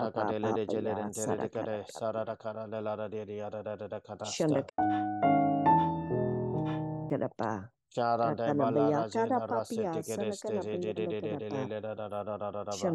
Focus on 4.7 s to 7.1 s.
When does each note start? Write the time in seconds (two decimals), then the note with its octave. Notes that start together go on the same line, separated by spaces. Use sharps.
4.78 G#2 F#5
5.22 D#3 G#3 C#4 F5
5.66 E2 A5
6.10 B2 G#3
6.54 D#3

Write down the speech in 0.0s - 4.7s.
da papa kade le de jele papia. den de de Sadakana kede sa da papia. da kada le la da de de ya da da da da kada sta